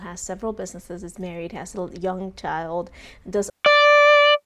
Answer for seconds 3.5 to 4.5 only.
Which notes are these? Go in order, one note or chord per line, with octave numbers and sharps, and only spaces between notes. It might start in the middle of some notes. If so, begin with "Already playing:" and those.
D5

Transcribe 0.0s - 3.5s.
has several businesses, is married, has a young child, does